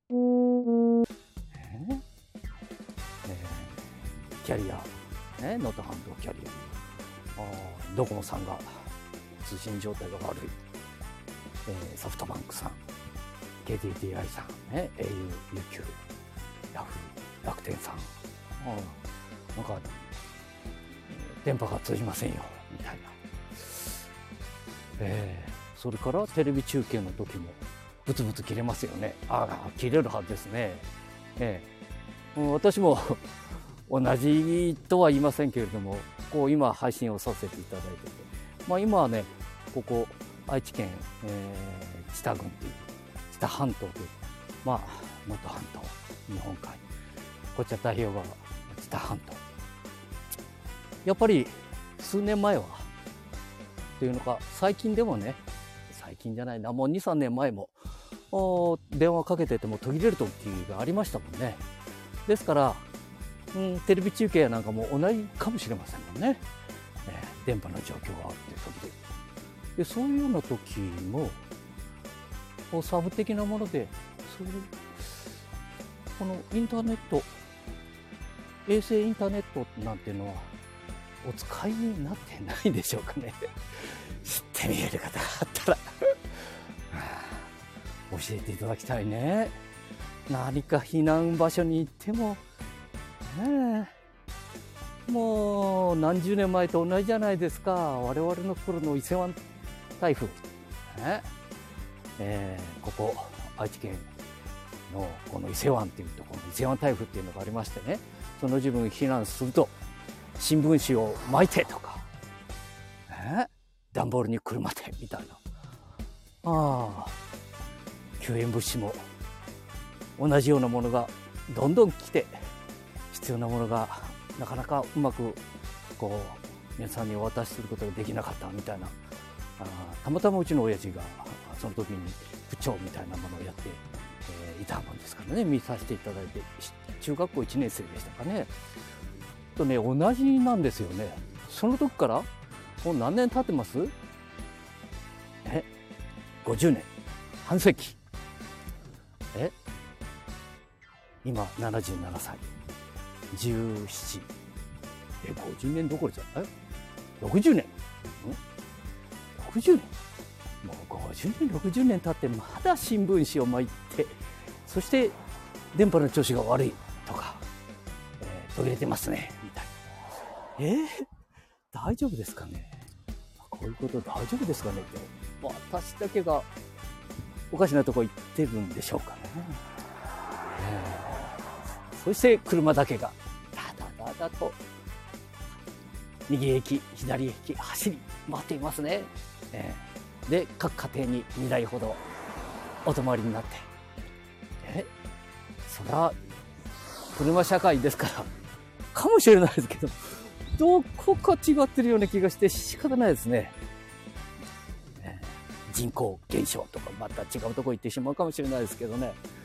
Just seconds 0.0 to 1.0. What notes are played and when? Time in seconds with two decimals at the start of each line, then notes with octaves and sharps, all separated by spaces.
0.11 B3
0.65 A#3